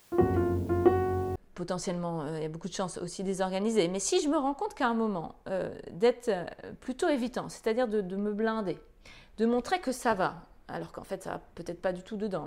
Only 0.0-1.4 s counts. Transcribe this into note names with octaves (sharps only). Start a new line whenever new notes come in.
F4
F#1 F2 C#3 F#4
F4
F4
F#4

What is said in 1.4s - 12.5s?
potentiellement, il y a beaucoup de chances aussi désorganisée. Mais si je me rends compte qu'à un moment, d'être plutôt évitant, c'est-à-dire de, me blinder, de montrer que ça va, alors qu'en fait ça va peut-être pas du tout dedans,